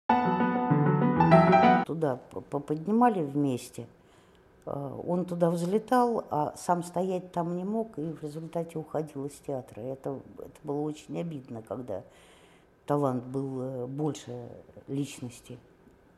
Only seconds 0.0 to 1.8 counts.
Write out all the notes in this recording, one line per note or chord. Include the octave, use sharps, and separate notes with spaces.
B3 F#5 A5
F#3
B3
B3
D3
F#3
B3
E2 A5
F#3 E5 G5
F#3
E5 G5
B3 F#5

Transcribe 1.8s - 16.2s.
туда поднимали вместе, а, он туда взлетал, а сам стоять там не мог, и в результате уходил из театра. Это, это было очень обидно, когда талант был э, больше личности.